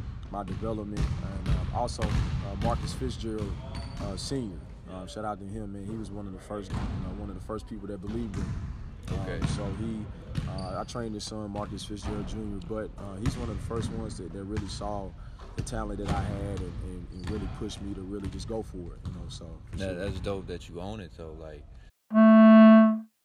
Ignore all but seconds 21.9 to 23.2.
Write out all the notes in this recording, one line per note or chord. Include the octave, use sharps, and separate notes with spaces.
A3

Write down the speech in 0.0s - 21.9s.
my development, and um, also uh, Marcus Fitzgerald, uh, Senior. Um, shout out to him, man. He was one of the first, you know, one of the first people that believed in. me. Okay. Um, so he, uh, I trained his son Marcus Fitzgerald Jr., but uh, he's one of the first ones that, that really saw the talent that I had and, and, and really pushed me to really just go for it. You know, so. That, that's dope that you own it though. Like,